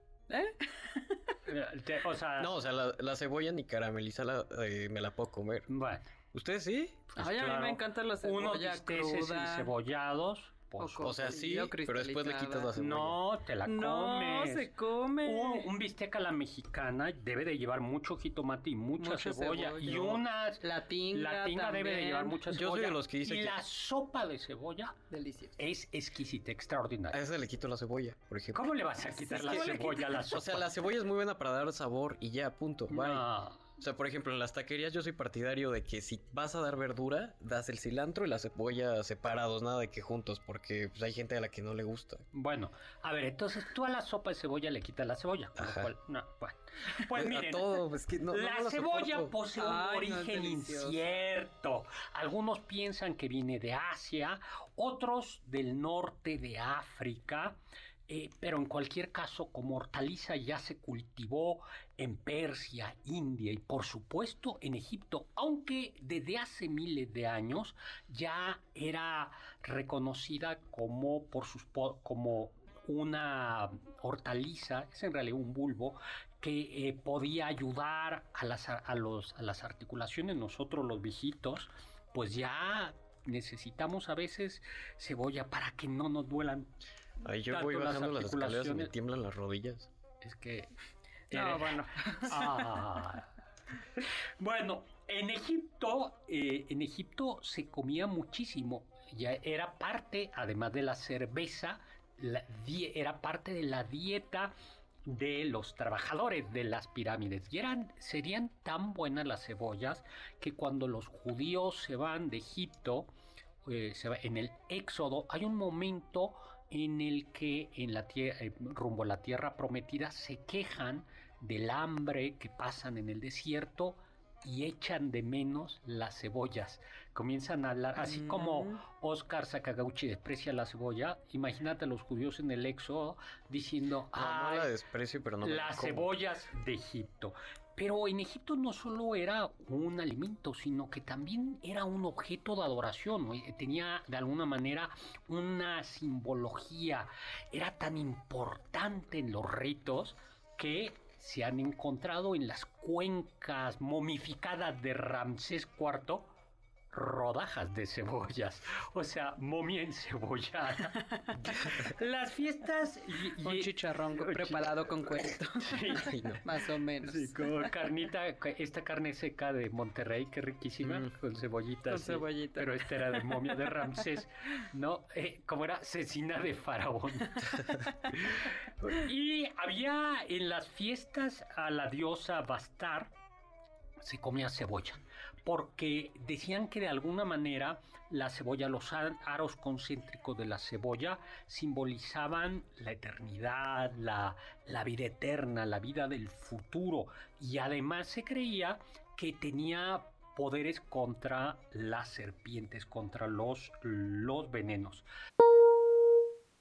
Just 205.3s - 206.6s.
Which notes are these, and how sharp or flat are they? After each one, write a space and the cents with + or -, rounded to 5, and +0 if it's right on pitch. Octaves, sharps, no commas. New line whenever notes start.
A#4 +5